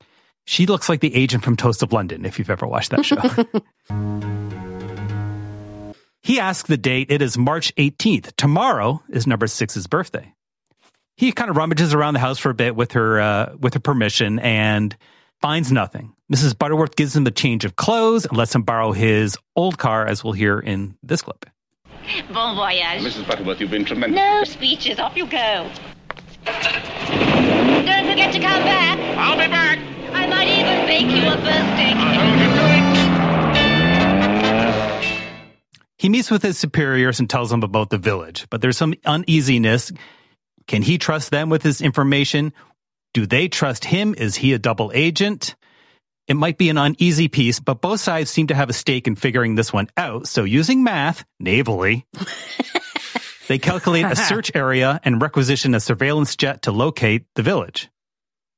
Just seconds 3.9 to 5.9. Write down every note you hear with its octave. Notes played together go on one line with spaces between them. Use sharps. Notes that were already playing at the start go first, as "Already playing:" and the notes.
Already playing: G#2
G#2
F#2
G#2
F#2
G#2
G#2